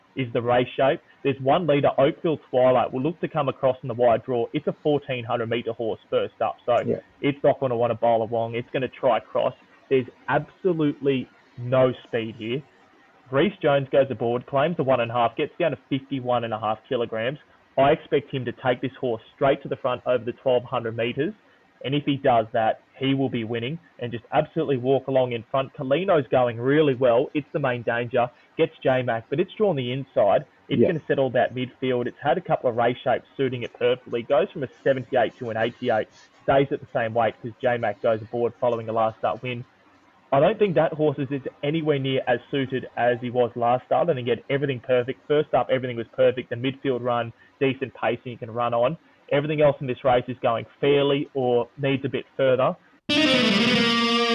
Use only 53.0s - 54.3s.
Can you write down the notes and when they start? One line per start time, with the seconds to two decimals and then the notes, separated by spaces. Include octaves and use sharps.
53.10 D4
53.18 D#4
53.26 C4
53.34 B3
53.43 A3
53.51 G3
53.59 A#3
53.67 B3
53.75 A#3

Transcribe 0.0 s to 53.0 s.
is the race shape. There's one leader, Oakville Twilight, will look to come across in the wide draw. It's a 1400 metre horse first up, so yeah. it's not going to want to bowl along. It's going to try cross. There's absolutely no speed here. Reece Jones goes aboard, claims the one and a half, gets down to 51 and a half kilograms. I expect him to take this horse straight to the front over the 1200 metres and if he does that, he will be winning and just absolutely walk along in front. Kalino's going really well. It's the main danger. Gets J-Mac, but it's drawn the inside. It's going to settle that midfield. It's had a couple of race shapes suiting it perfectly. Goes from a 78 to an 88. Stays at the same weight because J-Mac goes aboard following a last start win. I don't think that horse is anywhere near as suited as he was last start. And again, everything perfect. First up, everything was perfect. The midfield run, decent pacing you can run on. Everything else in this race is going fairly or needs a bit further.